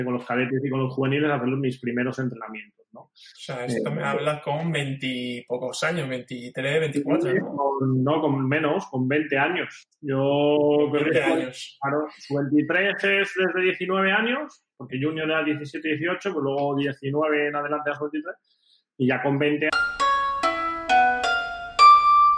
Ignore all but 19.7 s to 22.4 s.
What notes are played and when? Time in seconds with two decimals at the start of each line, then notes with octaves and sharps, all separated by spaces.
19.72 F6
20.00 C#5
20.43 E4
20.89 B3
21.24 F5
21.79 D6